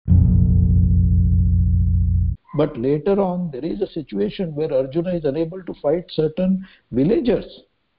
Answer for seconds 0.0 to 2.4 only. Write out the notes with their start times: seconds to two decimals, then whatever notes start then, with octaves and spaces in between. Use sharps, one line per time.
0.08 F1 A#1 F#2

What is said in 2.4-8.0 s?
But later on there is a situation where arjuna is unable to fight certain villagers.